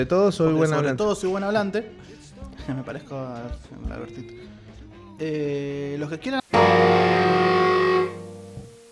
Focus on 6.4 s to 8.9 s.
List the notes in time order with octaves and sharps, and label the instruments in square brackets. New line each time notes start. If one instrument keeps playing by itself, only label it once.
[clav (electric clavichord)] G2 [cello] F3 [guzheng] A#3 [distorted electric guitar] F#4 G#4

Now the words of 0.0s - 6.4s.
todo soy Porque buen sobre hablante. todo soy buen hablante. Me parezco a Albertito. Eh, los que quieran